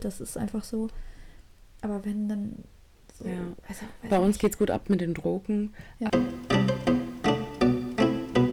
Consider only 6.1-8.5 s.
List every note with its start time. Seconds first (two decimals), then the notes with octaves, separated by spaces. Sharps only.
6.13 E2 C5
6.50 C3 G3 D4 D5
6.68 C5
6.87 E2 C5
7.25 D3 A3 D4
7.61 B2 D5
7.98 A3 C4 E4
8.36 B2 B4